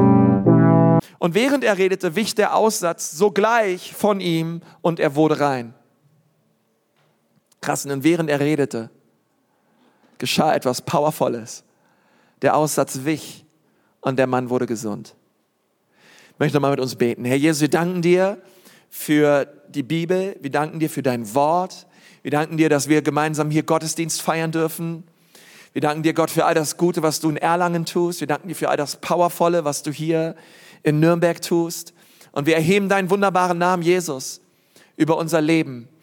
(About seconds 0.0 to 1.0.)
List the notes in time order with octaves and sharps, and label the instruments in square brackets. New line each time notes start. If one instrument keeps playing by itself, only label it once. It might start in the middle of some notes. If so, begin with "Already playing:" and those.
Already playing: [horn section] G2 G3 [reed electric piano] B2 A3 C#4 G4
[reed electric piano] B2 A3 C#4 G4 [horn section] E3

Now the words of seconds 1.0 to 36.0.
Und während er redete, wich der Aussatz sogleich von ihm und er wurde rein. Krass, und während er redete, geschah etwas Powervolles. Der Aussatz wich und der Mann wurde gesund. Ich möchte mal mit uns beten. Herr Jesus, wir danken dir für die Bibel. Wir danken dir für dein Wort. Wir danken dir, dass wir gemeinsam hier Gottesdienst feiern dürfen. Wir danken dir, Gott, für all das Gute, was du in Erlangen tust. Wir danken dir für all das Powervolle, was du hier in Nürnberg tust. Und wir erheben deinen wunderbaren Namen, Jesus, über unser Leben